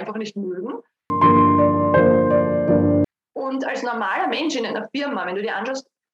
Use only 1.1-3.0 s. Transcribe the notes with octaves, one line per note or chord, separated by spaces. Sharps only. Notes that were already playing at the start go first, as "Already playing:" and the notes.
Already playing: G2 D3 F3 A#3 C6
G2 D3 F3 A#3 C6
D5
G2 D3 F3 A#3 C5
D5
G2 D3 F3 A#3 D5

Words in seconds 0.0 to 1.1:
einfach nicht mögen.